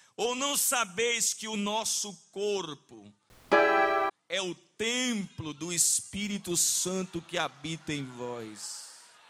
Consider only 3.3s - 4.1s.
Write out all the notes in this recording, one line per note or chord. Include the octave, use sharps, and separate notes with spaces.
E4 G4 G#4 D5 E5 G5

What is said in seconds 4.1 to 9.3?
é o templo do Espírito Santo que habita em vós,